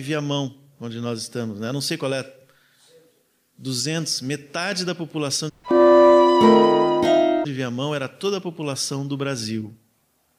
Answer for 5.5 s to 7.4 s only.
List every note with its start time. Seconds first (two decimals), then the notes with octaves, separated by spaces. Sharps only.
5.71 C4 F4 D5 B5
6.41 D#3 A3 A#4
7.02 D#4 E5 F5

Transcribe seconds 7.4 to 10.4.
de Viamão era toda a população do Brasil.